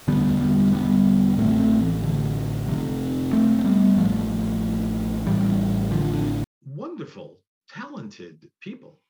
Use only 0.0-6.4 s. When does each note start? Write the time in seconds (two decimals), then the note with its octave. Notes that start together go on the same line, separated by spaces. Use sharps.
0.08 E1 D2 D3 G3 B3
0.41 G3 B3
0.73 G3 B3
1.38 A1 A2 A3 C4
1.60 A3 C4
1.81 E3
2.03 D3
2.67 F1 F2 C3
3.33 A3 C4
3.59 C4
3.64 G3 B3
3.97 A1 A2 F3 A3
5.27 A1 A2 E3 G3
5.91 D3 F3
6.13 D3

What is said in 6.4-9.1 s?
Wonderful, talented people.